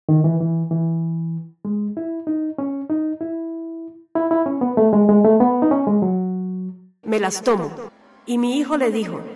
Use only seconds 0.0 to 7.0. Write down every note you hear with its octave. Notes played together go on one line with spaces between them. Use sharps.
D#3
E3
E3
E3
G#3
E4
D#4
C#4
D#4
E4
E4
E4
C#4
B3
A3
G#3
G#3
A3
B3
D#4
C#4
G#3
F#3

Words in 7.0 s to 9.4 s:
Me las tomo. Y mi hijo le dijo,